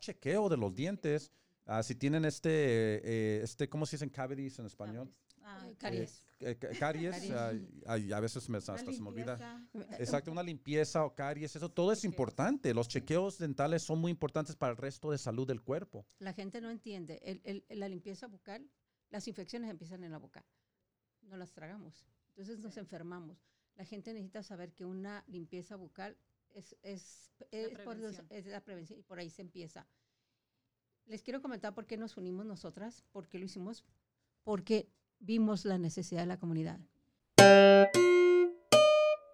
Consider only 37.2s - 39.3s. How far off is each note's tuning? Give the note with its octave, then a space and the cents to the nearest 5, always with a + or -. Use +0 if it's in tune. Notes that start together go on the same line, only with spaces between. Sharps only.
G3 +15
F4 +35
D#5 -35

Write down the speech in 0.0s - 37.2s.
chequeo de los dientes. Ah, si tienen este, eh, este, ¿cómo se dicen cavities en español? Ah, caries. Eh, caries, ah, a veces me, hasta se me olvida. Exacto, una limpieza o caries, eso todo es importante. Los chequeos dentales son muy importantes para el resto de salud del cuerpo. La gente no entiende. El, la limpieza bucal, las infecciones empiezan en la boca. No las tragamos. Entonces nos enfermamos. La gente necesita saber que una limpieza bucal es, es, es, por, es la prevención y por ahí se empieza. Les quiero comentar por qué nos unimos nosotras, por qué lo hicimos, porque vimos la necesidad de la comunidad.